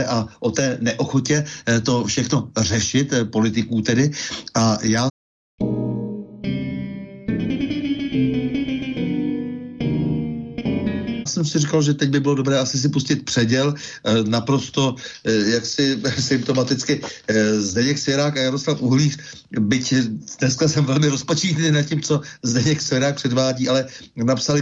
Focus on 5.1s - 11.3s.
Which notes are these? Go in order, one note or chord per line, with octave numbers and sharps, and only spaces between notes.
B2 G3 G#3 A#3 D#4 G#4
F#1 E2 C3 G3
A1 G#2 F3 G#3 A3 C#4
B3
C4
C#4
D4
C#4
C#4
C2 C3 E3 A3 C4
B3
C#4
C4
C4
G2 D3 F3 A#3 B3
F1 D#2 D3 F#3 A#3
A#3
F#2 C#3 E3 G3 A3 C4
G#3
A#3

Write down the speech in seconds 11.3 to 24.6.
jsem si říkal, že teď by bylo dobré asi si pustit předěl eh, naprosto eh, jaksi symptomaticky eh, Zdeněk Svěrák a Jaroslav Uhlíř, byť dneska jsem velmi rozpačítý nad tím, co Zdeněk Svěrák předvádí, ale napsali